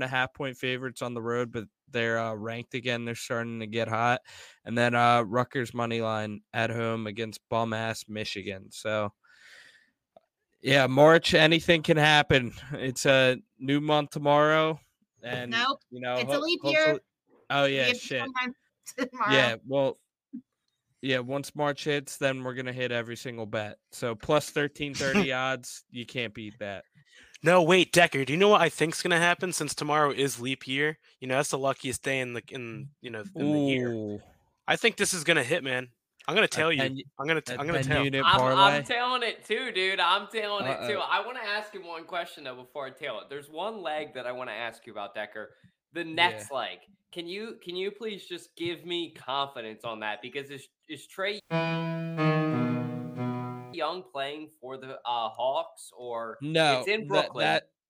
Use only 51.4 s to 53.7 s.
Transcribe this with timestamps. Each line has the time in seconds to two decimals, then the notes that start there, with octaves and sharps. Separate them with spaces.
51.51 E3
52.18 D#3
52.51 B2
53.17 B2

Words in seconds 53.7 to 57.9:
Young playing for the uh, Hawks or no, It's in that- Brooklyn. That,